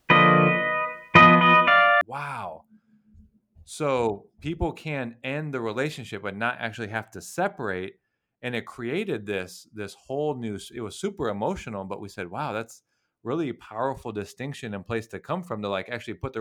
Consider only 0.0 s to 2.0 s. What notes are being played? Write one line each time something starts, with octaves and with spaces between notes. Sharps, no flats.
D3 F3 A#3 B4 D#5
F3 B3 B4 D#5
B4 D#5
D5 F5